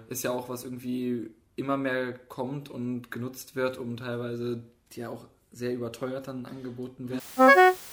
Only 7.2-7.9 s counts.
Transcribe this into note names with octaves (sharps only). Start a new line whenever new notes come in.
C4
C#5
F#4